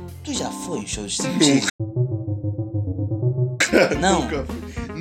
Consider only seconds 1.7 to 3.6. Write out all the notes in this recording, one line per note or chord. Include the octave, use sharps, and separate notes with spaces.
A2
B2
A2
G#2
G#2
A2
G#2
F#2
G#2
A2
B2
B2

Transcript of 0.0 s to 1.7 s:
Tu já foi em show de striptease?